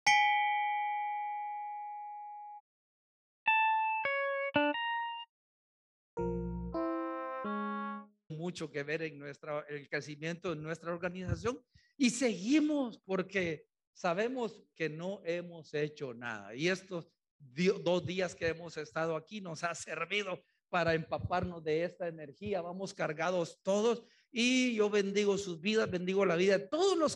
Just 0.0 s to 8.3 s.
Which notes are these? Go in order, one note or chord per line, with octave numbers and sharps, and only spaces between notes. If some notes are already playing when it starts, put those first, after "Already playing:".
G#5 B6 C#7 D7 G7
A5
C#5
D4
A#5
B1 F3 A#4
C4 E4
G#3 C#4